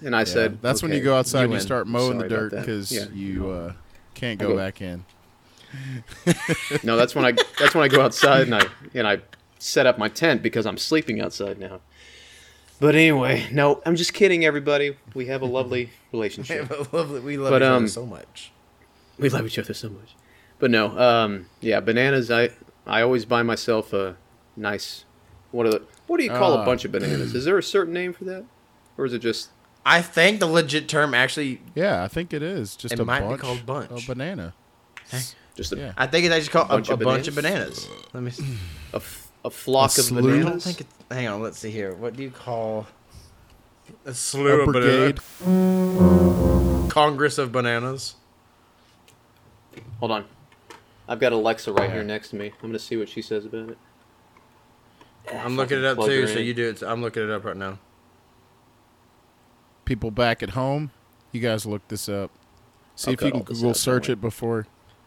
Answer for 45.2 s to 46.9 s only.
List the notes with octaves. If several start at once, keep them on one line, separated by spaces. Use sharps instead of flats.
F#3
F2 F#3
C2 F2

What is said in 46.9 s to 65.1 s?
Congress of bananas. Hold on, I've got Alexa right here next to me. I'm gonna see what she says about it. I'm looking it up too, so you do it. I'm looking it up right now. People back at home, you guys look this up. See if you can Google ask search it before.